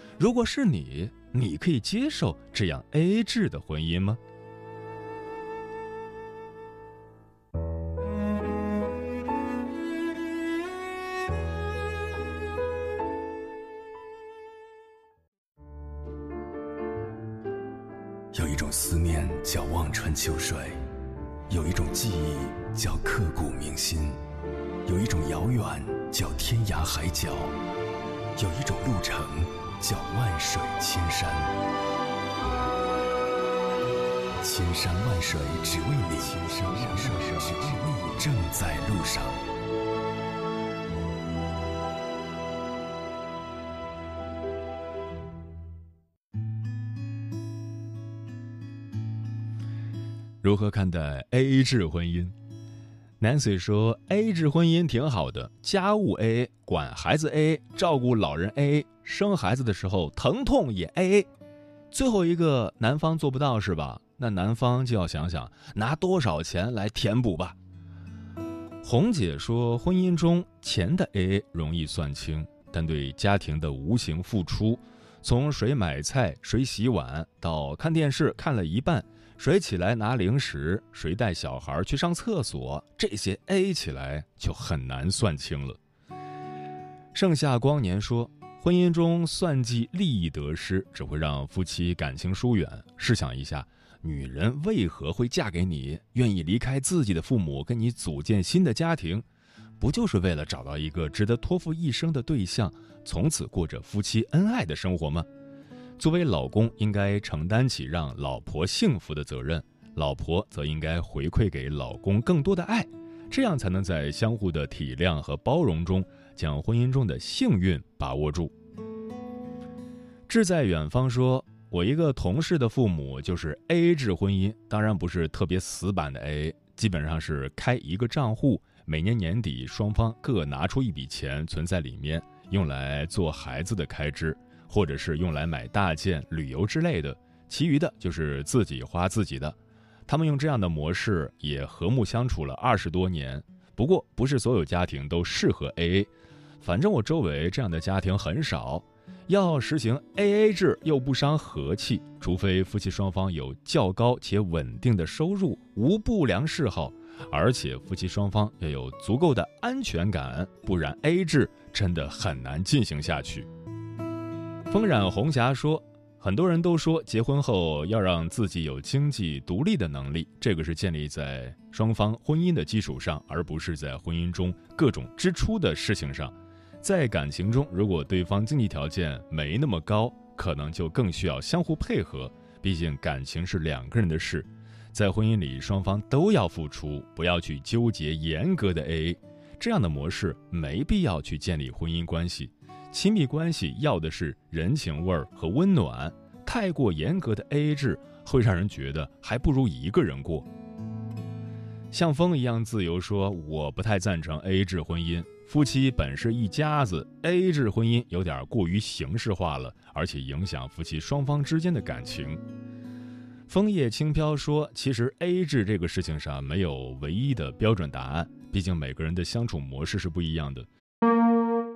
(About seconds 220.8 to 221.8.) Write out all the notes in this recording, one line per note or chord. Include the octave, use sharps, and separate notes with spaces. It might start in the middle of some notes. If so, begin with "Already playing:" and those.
A#3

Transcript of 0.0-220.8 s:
如果是你，你可以接受这样 AA 制的婚姻吗？有一种思念叫望穿秋水，有一种记忆叫刻骨铭心，有一种遥远叫天涯海角，有一种路程叫万水千山。千山万水只为你，千山万水只为你，正在路上。如何看待 AA 制婚姻？Nancy 说：“AA 制婚姻挺好的，家务 AA，管孩子 AA，照顾老人 AA，生孩子的时候疼痛也 AA。最后一个男方做不到是吧？那男方就要想想拿多少钱来填补吧。” 红姐说：“婚姻中钱的 AA 容易算清，但对家庭的无形付出，从谁买菜、谁洗碗到看电视看了一半。” 谁起来拿零食，谁带小孩去上厕所，这些 A 起来就很难算清了。盛夏光年说，婚姻中算计利益得失，只会让夫妻感情疏远。试想一下，女人为何会嫁给你，愿意离开自己的父母，跟你组建新的家庭，不就是为了找到一个值得托付一生的对象，从此过着夫妻恩爱的生活吗？作为老公，应该承担起让老婆幸福的责任，老婆则应该回馈给老公更多的爱，这样才能在相互的体谅和包容中，将婚姻中的幸运把握住。志在远方说：“我一个同事的父母就是 AA 制婚姻，当然不是特别死板的 AA，基本上是开一个账户，每年年底双方各拿出一笔钱存在里面，用来做孩子的开支。” 或者是用来买大件、旅游之类的，其余的就是自己花自己的。他们用这样的模式也和睦相处了二十多年。不过，不是所有家庭都适合 AA。反正我周围这样的家庭很少。要实行 AA 制又不伤和气，除非夫妻双方有较高且稳定的收入，无不良嗜好，而且夫妻双方要有足够的安全感，不然 AA 制真的很难进行下去。风染红霞说。很多人都说，结婚后要让自己有经济独立的能力，这个是建立在双方婚姻的基础上，而不是在婚姻中各种支出的事情上。在感情中，如果对方经济条件没那么高，可能就更需要相互配合。毕竟感情是两个人的事，在婚姻里双方都要付出，不要去纠结严格的 AA，这样的模式没必要去建立婚姻关系。亲密关系要的是人情味儿和温暖，太过严格的 AA 制会让人觉得还不如一个人过。像风一样自由说，我不太赞成 AA 制婚姻。夫妻本是一家子，AA 制婚姻有点过于形式化了，而且影响夫妻双方之间的感情。枫叶轻飘说，其实 AA 制这个事情上没有唯一的标准答案，毕竟每个人的相处模式是不一样的。